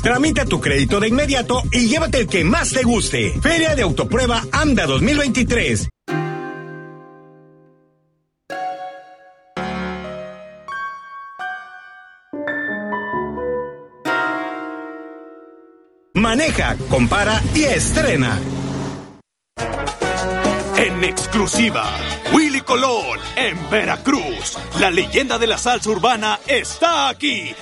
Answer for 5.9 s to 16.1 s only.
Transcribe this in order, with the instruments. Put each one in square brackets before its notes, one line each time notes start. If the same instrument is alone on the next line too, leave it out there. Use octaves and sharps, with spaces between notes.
[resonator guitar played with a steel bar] D#3 C4 F4 G4
C#5 F5 F#5
[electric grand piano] D2 F#3 C5
D#5
C#6 G6
F#5 D6 F#6 G6
[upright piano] D4
A6
G#3
B5
D2
B4
[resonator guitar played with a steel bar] D#4 E4 F#4 A#4 C5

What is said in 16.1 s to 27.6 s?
Maneja, compara y estrena. En exclusiva Willy Colón en Veracruz. La leyenda de la salsa urbana está aquí.